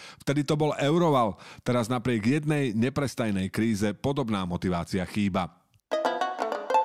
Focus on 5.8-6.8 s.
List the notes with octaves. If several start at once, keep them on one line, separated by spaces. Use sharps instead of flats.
E4 D#5
F3 B3 E4
F#4
A3 D4 D#4
G#3 D5
C5 A5